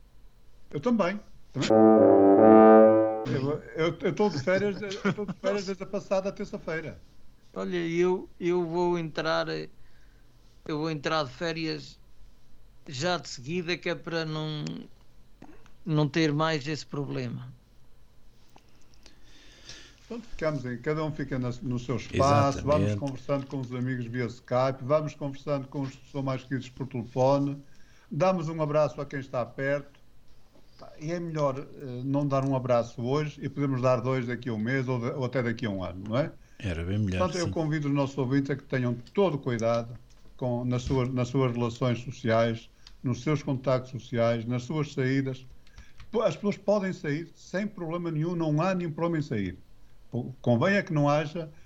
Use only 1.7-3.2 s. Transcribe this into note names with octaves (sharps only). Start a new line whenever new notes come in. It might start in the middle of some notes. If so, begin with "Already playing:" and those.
Already playing: A2
G2
A2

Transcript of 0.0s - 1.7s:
Eu também.